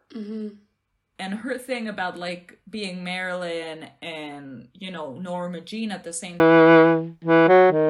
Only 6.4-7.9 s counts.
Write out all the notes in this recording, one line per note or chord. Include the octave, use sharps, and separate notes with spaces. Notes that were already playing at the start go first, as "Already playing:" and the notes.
Already playing: E3
E3
F#3
D#3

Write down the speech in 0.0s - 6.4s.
Mm-hmm. And her thing about like being Marilyn and, you know, Norma Jean at the same